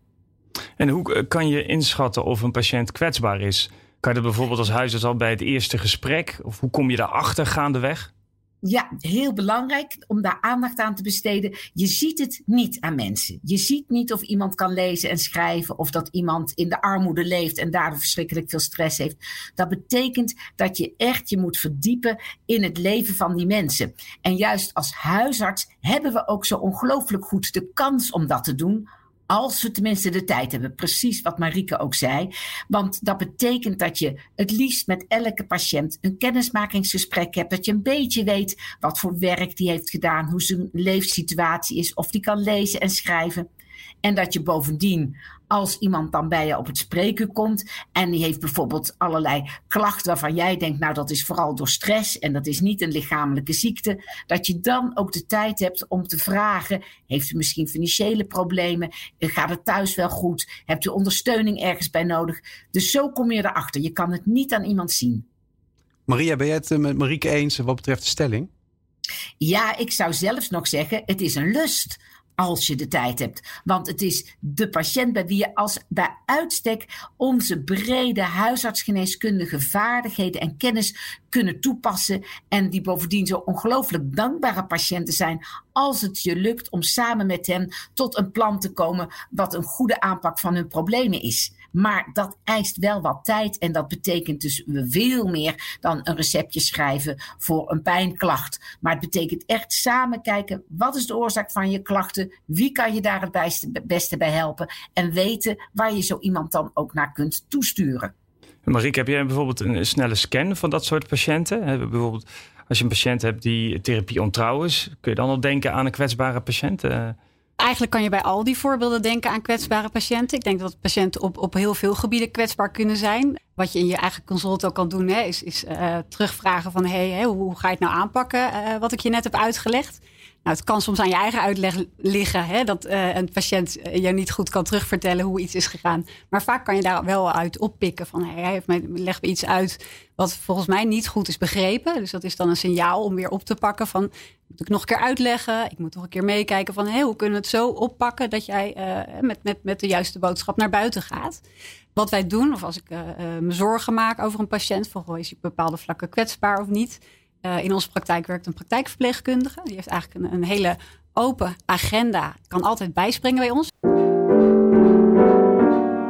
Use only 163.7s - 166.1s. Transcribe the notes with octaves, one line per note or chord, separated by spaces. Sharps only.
F3 A#3 D4 G4
A3 D4 G4 B4
F#3 A3 D4 G4
G3 B3 D#4 F#4 A4
A#3 D4 F#4